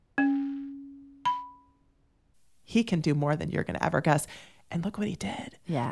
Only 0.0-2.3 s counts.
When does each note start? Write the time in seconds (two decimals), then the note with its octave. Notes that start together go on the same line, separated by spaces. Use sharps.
0.18 C#4
1.25 B5